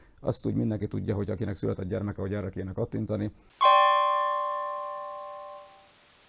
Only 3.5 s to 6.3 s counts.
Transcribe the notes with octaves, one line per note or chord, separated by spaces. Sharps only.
D5 G5 C6 C#6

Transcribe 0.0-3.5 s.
azt úgy mindenki tudja, hogy akinek született gyermeke, hogy erre kéne kattintani,